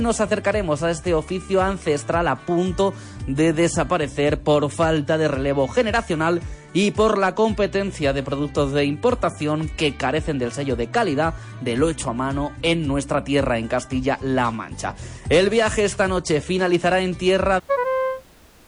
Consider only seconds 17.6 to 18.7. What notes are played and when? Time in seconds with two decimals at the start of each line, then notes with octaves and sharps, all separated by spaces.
17.70 C#5
17.77 B4
17.85 C5